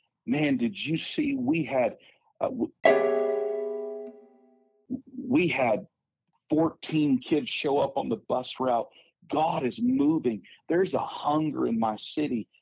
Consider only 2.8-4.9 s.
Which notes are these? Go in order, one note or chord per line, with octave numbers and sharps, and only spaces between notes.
B3 G4 G#4 C#5 E5